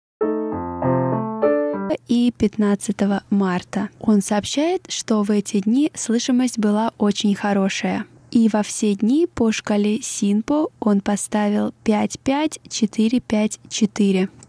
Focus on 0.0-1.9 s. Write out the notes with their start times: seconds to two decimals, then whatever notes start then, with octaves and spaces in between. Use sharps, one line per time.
0.21 A3 D#4 A4
0.52 F2
0.82 C3 F3 C4
1.12 A3
1.42 D4 A4 D5
1.73 G3